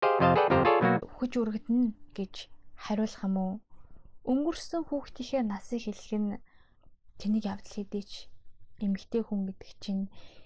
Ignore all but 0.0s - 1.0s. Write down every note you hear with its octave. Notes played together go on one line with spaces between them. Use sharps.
G4 G#4 C5 D#5 F5
F2 C3 C5 D#5 F5 A5
G#4 A4 B4 D5 F#5 G5
G1 F2 F3 G4 C5 A#5
F4 G#4 A4 C#5 D5
B2 F#3 A#3 F#4